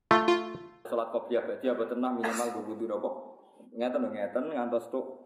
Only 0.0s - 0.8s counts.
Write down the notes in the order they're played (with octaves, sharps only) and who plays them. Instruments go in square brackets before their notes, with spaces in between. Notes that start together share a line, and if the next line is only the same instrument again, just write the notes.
[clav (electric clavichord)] A3 [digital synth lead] F4
[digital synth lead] F4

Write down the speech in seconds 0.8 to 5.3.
sholat kopiah berarti apa tenang minimal gue wudhu apa? Ngeten ngeten ngantos tuh